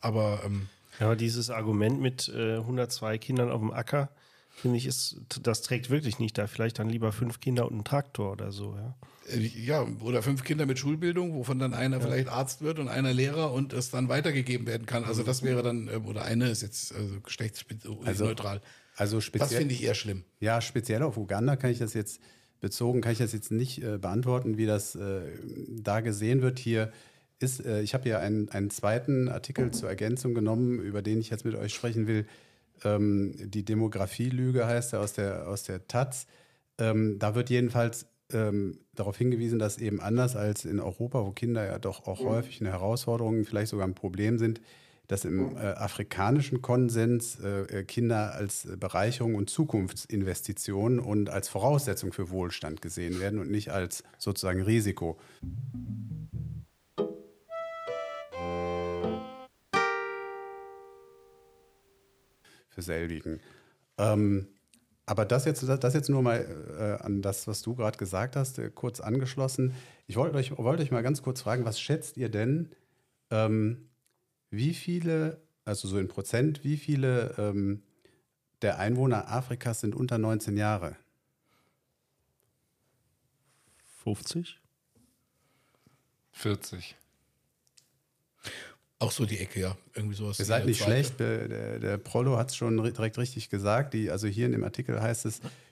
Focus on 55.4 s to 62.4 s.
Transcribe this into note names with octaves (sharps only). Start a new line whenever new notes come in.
E1 C#2 F#2 C4
A#2 C#3
A1 B3
A2 G3 G#3 B3
A1 D#3
D#2 A#2 D3 E3
E3 G3 G#3
E5
B4 D5
F2 C5 G5
A1 E3 C4
G4 A#4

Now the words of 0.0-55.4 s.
Aber ähm, Ja, aber dieses Argument mit äh, 102 Kindern auf dem Acker, finde ich, ist, das trägt wirklich nicht da. Vielleicht dann lieber fünf Kinder und einen Traktor oder so, ja. Äh, Ja, oder fünf Kinder mit Schulbildung, wovon dann einer vielleicht Arzt wird und einer Lehrer und es dann weitergegeben werden kann. Also das wäre dann, äh, oder eine ist jetzt also geschlechtsneutral. Also speziell. Das finde ich eher schlimm. Ja, speziell auf Uganda kann ich das jetzt bezogen, kann ich das jetzt nicht äh, beantworten, wie das äh, da gesehen wird. Hier ist, äh, ich habe hier einen, einen zweiten Artikel zur Ergänzung genommen, über den ich jetzt mit euch sprechen will. Ähm, die Demografielüge heißt er aus der, aus der Taz. ähm, da wird jedenfalls ähm, darauf hingewiesen, dass eben anders als in Europa, wo Kinder ja doch auch häufig eine Herausforderung, vielleicht sogar ein Problem sind, dass im äh, afrikanischen Konsens äh, Kinder als Bereicherung und Zukunftsinvestition und als Voraussetzung für Wohlstand gesehen werden und nicht als sozusagen Risiko